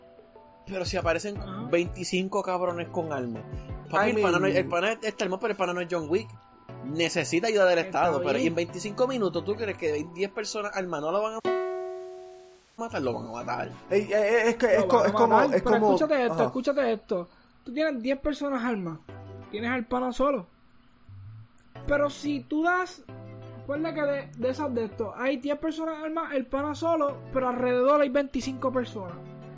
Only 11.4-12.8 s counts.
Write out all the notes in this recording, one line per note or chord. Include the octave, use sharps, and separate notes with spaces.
F#4 E5